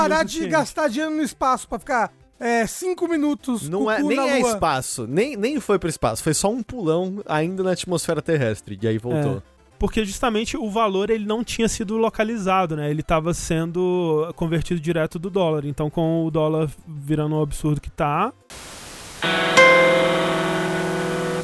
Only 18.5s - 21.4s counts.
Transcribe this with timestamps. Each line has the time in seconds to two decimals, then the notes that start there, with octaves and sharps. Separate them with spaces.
19.24 E3 F#3
19.57 C5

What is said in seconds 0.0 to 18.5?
parar o de gastar dinheiro no espaço, pra ficar é, cinco minutos Não é, nem é lua. espaço, nem, nem foi pro espaço, foi só um pulão ainda na atmosfera terrestre, e aí voltou. Porque justamente o valor ele não tinha sido localizado, né? Ele estava sendo convertido direto do dólar. Então, com o dólar virando o absurdo que tá,